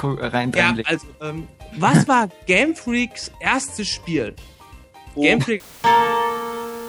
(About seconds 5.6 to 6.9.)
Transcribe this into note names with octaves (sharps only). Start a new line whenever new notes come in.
A#3 A4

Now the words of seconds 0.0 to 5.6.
rein Ja, also, ähm, was war Game Freaks erstes Spiel? O, Game Freak,